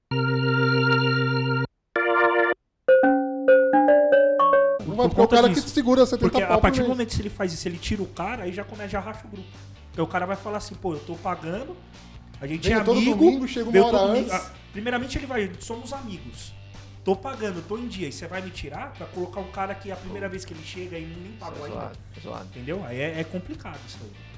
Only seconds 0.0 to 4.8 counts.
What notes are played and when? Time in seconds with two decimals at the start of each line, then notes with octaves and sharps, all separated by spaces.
0.11 C3 A#4 F6
1.96 F4 A#4 D5
2.88 C5
3.03 C#4
3.48 C5
3.73 D4
3.88 D5
4.12 C#5
4.39 C#6
4.53 C#5